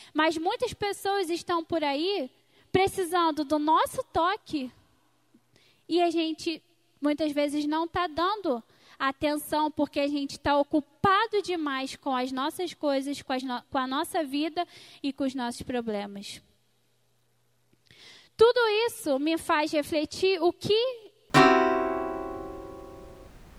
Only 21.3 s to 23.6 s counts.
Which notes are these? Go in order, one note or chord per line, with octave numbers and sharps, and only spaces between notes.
C4 C#4 E4 F#4 G4